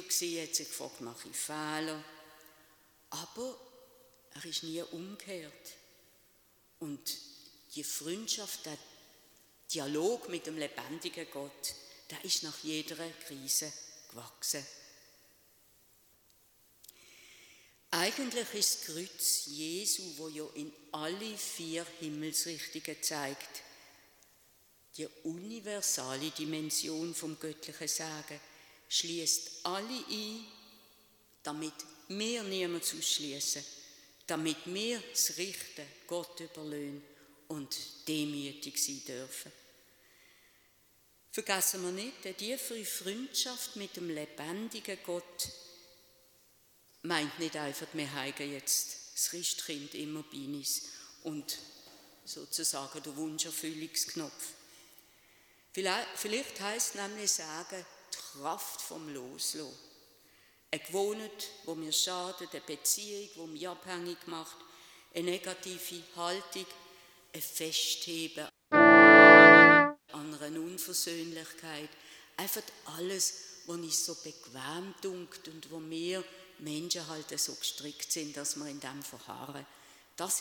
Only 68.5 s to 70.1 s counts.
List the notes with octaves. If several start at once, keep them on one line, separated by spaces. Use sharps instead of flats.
A2 D3 E3 D4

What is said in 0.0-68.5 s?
gewesen, hat sich gefragt, mache ich Fehler. Aber er ist nie umgekehrt. Und die Freundschaft, der Dialog mit dem lebendigen Gott, der ist nach jeder Krise gewachsen. Eigentlich ist das Kreuz Jesu, wo ja in alle vier Himmelsrichtungen zeigt, die universale Dimension vom göttlichen Sagen schließt alle ein, damit wir niemand ausschließen, damit wir das Richten Gott überlösen und demütig sein dürfen. Vergessen wir nicht, die tiefere Freundschaft mit dem lebendigen Gott meint nicht einfach, wir haben jetzt das Christkind immer bei uns und sozusagen der Wunscherfüllungsknopf. Vielleicht, vielleicht heißt nämlich sagen, die Kraft vom Loslassen. Eine Gewohnheit, wo mir schadet, eine Beziehung, die mich abhängig macht, eine negative Haltung, ein Festheben